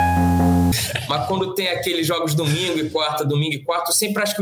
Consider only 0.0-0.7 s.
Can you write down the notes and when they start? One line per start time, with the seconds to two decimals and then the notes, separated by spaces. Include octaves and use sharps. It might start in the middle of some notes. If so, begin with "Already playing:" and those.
Already playing: F2 G#5
0.16 F2
0.39 F2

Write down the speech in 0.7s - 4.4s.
mas quando tem aqueles jogos domingo e quarta, domingo e quarta, eu sempre acho que